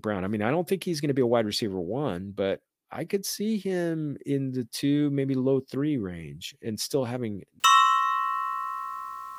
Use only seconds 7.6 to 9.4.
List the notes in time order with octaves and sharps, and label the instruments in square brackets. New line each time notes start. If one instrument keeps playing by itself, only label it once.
[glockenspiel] C6 C#6 E6 A#6 E7 F#7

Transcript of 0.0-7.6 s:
Brown. I mean I don't think he's going to be a wide receiver one, but I could see him in the two, maybe low three range, and still having